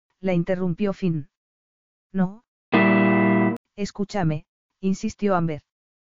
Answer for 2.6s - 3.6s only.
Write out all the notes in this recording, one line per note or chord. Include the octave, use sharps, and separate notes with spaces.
A#2 G3 A#3 E4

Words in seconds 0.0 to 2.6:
la interrumpió Finn. No,